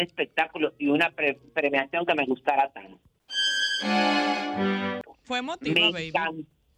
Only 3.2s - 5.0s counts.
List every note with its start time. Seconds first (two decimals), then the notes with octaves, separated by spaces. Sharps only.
3.31 G6 G#6
3.82 G#3 D4 F4 C5 F#5 G#5
4.56 G2 G3 B3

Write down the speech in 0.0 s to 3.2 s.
espectáculo y una pre- premiación que me gustara tanto.